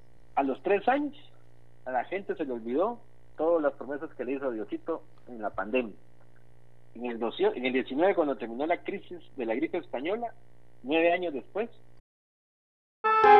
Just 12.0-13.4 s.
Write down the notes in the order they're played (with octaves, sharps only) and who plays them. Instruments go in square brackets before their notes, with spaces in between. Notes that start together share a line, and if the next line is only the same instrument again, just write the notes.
[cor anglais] A4
[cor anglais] C4 [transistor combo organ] G#4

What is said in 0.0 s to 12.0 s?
a los tres años, a la gente se le olvidó todas las promesas que le hizo Diosito en la pandemia. En el, en el 19, cuando terminó la crisis de la gripe española, nueve años después,